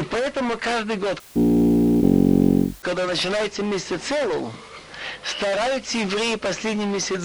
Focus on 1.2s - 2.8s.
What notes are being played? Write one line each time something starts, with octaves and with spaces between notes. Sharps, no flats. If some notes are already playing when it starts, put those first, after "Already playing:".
A#1
F#1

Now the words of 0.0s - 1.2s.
поэтому каждый год,